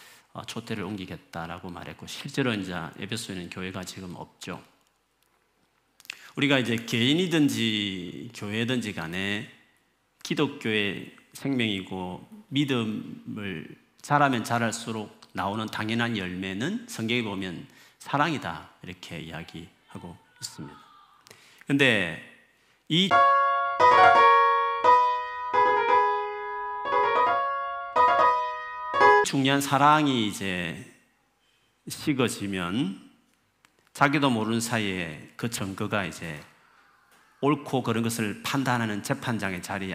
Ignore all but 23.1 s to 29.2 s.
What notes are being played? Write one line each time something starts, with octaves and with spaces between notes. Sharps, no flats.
C#5 F5
B4 D#5
A#4 C#5
F#5
C#5 F5
A#4 C#5
B4 D#5
G#4 B4
G#4 B4
A#4
G#4 B4
C#5
G#4 B4
A#4 C#5
B4 D#5
C#5 F5
B4 D#5
C#5 F5
B4 D#5
C#5
G#4 B4